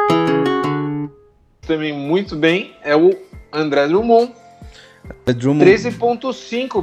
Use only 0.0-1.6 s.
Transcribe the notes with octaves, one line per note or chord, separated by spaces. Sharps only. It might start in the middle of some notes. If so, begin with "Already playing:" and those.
Already playing: G#4
E3
C#3
F#4
D3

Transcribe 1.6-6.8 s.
também muito bem é o André Drummond. Drummond... 13.5